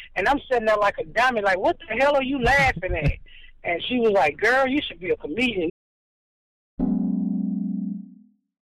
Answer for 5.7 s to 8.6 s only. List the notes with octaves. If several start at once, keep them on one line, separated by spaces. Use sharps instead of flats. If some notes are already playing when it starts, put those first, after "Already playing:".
F#3 G#3 B3 C#4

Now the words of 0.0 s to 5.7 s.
and I'm sitting there like a dummy, like, "What the hell are you laughing at?" And she was like, "Girl, you should be a comedian.